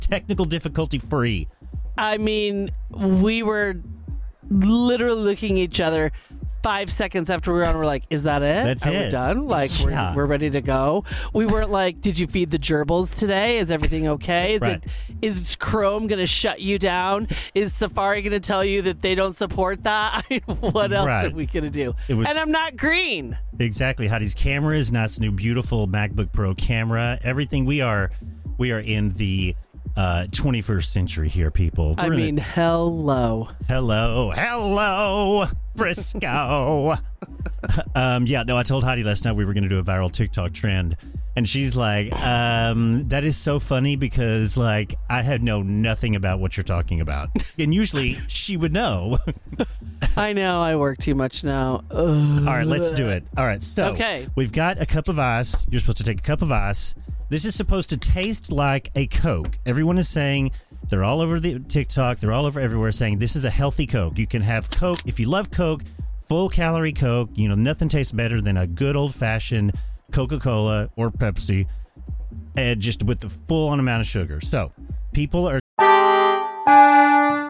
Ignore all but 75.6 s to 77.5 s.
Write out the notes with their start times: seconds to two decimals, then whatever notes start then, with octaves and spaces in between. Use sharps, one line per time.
75.79 G#3 C4 G4 A5
76.67 D4 G#5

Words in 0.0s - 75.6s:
technical difficulty free. I mean, we were literally looking at each other five seconds after we were on, we're like, "Is that it? That's Are we it. done? Like Yeah. we're, we're ready to go." We weren't like, "Did you feed the gerbils today? Is everything okay? Is Right. it is Chrome going to shut you down? Is Safari going to tell you that they don't support that? I mean, what else Right. are we going to do? Was- and I'm not green. Exactly. Heidi's camera is nice, new beautiful MacBook Pro camera. Everything we are, we are in the uh, 21st century here, people. I We're in mean, hello. hello, hello, Frisco. um, yeah, no, I told Heidi last night we were going to do a viral TikTok trend, and she's like, um, "That is so funny because like I had know nothing about what you're talking about, and usually she would know." I know I work too much now. Ugh. All right, let's do it. All right, so Okay. we've got a cup of ice. You're supposed to take a cup of ice. This is supposed to taste like a Coke. Everyone is saying they're all over the TikTok. They're all over everywhere saying this is a healthy Coke. You can have Coke if you love Coke, full calorie Coke. You know nothing tastes better than a good old fashioned Coca Cola or Pepsi, and just with the full on amount of sugar. So people are